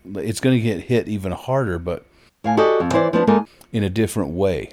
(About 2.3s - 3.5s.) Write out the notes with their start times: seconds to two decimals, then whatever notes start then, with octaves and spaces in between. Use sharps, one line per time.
2.44 A2 F5 G#5
2.57 F#4 G4 A4 D5 D#5
2.80 F2
2.93 E3 E4 C5 D5
3.13 F3 B3 D4
3.27 G#3 A#3 D#4 A4 A#4